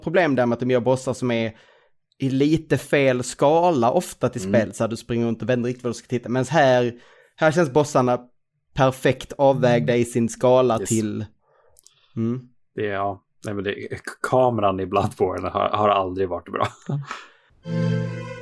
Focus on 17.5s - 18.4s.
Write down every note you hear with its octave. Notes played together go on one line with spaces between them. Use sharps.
A#2 E3 A4 C5 G6
B4 C5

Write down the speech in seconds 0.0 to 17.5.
problem där med att de gör bossar som är i lite fel skala ofta till Mm. spel, så här, du springer runt och vänder riktigt vad du ska titta. Men här, här känns bossarna perfekt avvägda i sin skala Yes. till... Mm. Det är, ja, nej, men det, kameran i Bloodborne har, har aldrig varit bra.